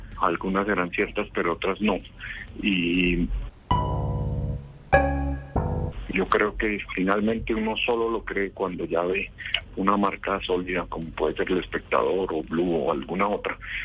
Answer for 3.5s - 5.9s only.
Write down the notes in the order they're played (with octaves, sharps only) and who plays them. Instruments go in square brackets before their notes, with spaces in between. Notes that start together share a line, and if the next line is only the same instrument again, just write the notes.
[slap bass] G#1 C#2 [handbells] B5
[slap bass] C#2 C#4 [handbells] C#5 G5
[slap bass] G1 E2 A2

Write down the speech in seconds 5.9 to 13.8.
yo creo que finalmente uno solo lo cree cuando ya ve una marca sólida, como puede ser el espectador o Blue o alguna otra,